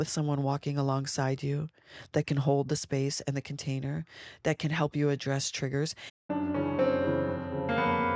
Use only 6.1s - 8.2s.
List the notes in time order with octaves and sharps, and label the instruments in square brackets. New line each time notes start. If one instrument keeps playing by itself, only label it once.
[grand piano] F#2 D4
C#3 E3 C#4
F#2 C4
C#3 E3
F2
C#3 F3
A#3
F2 B3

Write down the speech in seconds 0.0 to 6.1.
with someone walking alongside you that can hold the space and the container, that can help you address triggers,